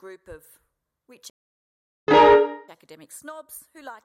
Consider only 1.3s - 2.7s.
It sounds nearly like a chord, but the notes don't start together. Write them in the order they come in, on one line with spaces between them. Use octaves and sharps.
G#4 D4 A#4